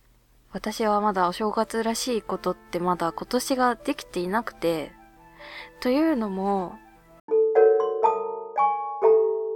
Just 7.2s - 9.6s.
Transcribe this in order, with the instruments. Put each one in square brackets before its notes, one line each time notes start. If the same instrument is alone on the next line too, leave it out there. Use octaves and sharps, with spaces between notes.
[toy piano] D#4 A4
F#4 A4 A#4 C#5 D5 F#5
C6
A#4 E5 A5 A#5 D#6
D5 G#5 C#6
G4 A4 E5 A#5